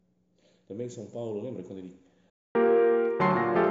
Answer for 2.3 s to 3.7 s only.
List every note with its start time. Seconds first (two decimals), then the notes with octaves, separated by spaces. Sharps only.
2.55 A#3 F4 G4 A#4
3.19 D2 F#3 A5 C6 C7
3.35 A#2 F#4 A#6
3.54 F3 G#3 F4 G4 A4 E5